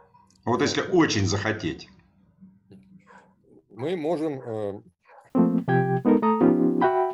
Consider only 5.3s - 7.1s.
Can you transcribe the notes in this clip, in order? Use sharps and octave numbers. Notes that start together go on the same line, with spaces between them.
F3 A3 A#3 C4
C3 F3 G4 G5 G#6
G#3 B3 D#4 A4 A#4
A3 A4 A#5 D#6
F3 B3 C#4 D#4 F4 G4
F#4 E5 F#5 G5 B5